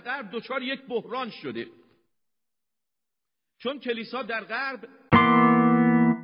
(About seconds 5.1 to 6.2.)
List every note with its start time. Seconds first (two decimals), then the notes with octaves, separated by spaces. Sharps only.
5.13 E3 A#3 B3 C6 D6